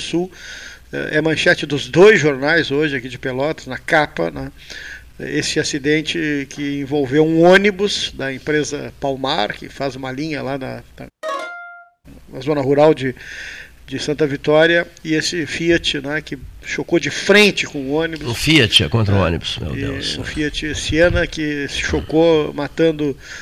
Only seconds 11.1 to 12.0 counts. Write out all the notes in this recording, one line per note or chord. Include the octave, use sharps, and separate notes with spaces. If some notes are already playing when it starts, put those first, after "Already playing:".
D#5
C#5
F4
F5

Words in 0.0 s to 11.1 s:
sul. é manchete dos dois jornais hoje aqui de Pelotas, na capa, né? esse acidente que envolveu um ônibus da empresa Palmar, que faz uma linha lá na,